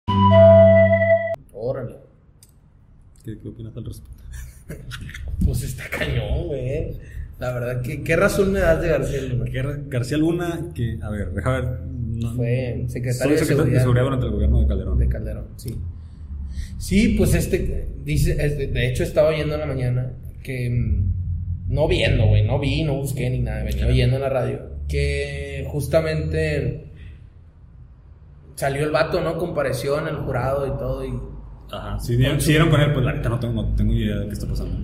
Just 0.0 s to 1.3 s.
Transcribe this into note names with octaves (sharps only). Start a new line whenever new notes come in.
G2 G3 B5
E5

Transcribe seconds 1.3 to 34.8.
Órale. ¿Qué, qué opinas al respecto? Pues está cañón, güey. La verdad, ¿qué, qué razón me das de García Luna? Gar- García Luna, que, a ver, deja ver. no- Fue soy secretario de secretario seguridad. durante el gobierno de Calderón. De Calderón, sí. Sí, pues este, dice, es de, de hecho estaba oyendo en la mañana que, mm, no viendo, güey, no vi, no busqué ni nada, venía oyendo en la radio, que justamente salió el vato, ¿no? Compareció en el jurado y todo, y Ajá, si dieron, si dieron con él, pues la neta no tengo, no tengo idea de qué está pasando.